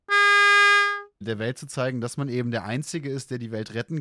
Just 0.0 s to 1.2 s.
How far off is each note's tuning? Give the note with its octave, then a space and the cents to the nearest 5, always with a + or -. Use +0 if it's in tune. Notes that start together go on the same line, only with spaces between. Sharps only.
G#4 -35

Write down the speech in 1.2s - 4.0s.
der Welt zu zeigen, dass man eben der Einzige ist, der die Welt retten